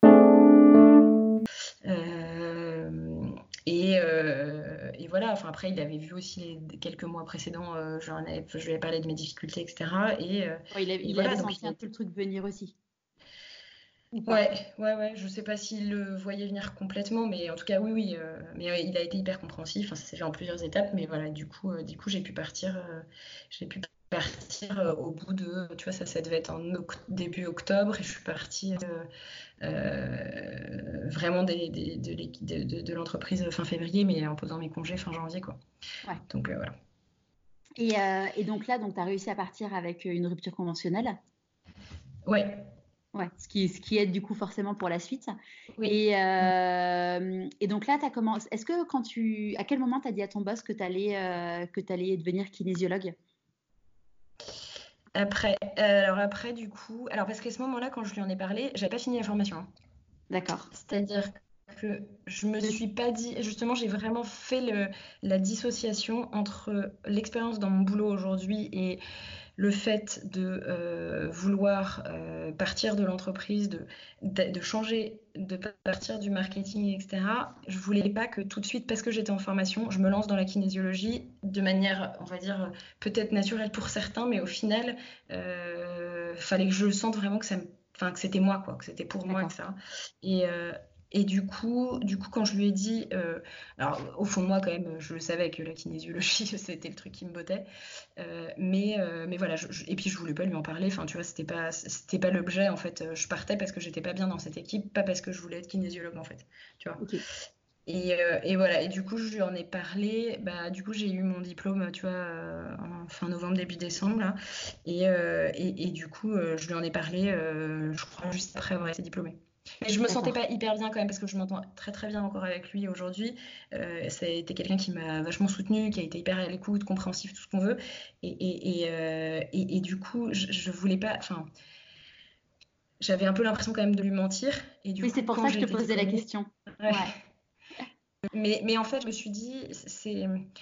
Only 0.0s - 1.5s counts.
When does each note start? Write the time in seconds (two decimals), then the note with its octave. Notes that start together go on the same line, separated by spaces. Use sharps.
0.03 A3 C4 D4 G#4
0.74 A3